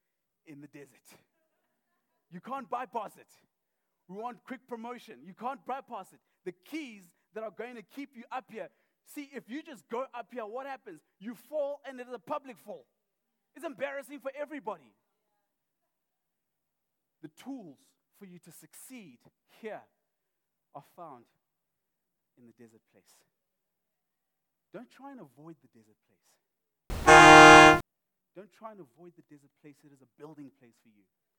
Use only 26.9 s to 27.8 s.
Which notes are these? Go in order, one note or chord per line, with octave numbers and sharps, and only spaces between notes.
D#3 F4 G#5